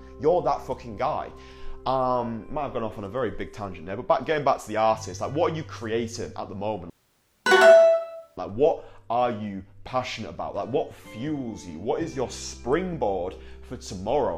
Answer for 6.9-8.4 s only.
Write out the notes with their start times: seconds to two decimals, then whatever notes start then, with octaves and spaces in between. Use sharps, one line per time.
7.46 B4
7.51 F#4
7.56 A5
7.61 E5